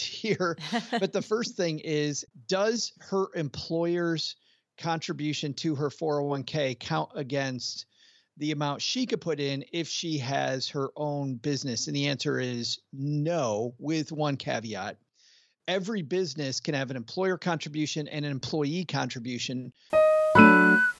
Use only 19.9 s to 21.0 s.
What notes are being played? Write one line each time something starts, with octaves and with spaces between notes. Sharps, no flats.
D#5
F#3 A3 D4 B5 E6 F#6 D#7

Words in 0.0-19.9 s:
to hear. but the first thing is does her employer's contribution to her 401k count against the amount she could put in if she has her own business? And the answer is no, with one caveat. Every business can have an employer contribution and an employee contribution.